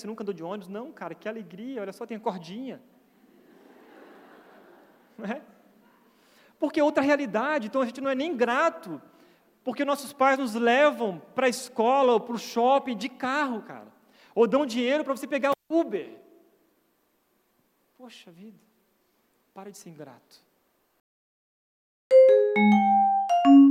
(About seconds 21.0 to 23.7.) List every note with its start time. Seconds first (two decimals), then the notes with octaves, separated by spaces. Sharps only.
22.11 C5
22.29 G#4
22.56 G#3
22.72 G5
23.30 F5
23.45 C#4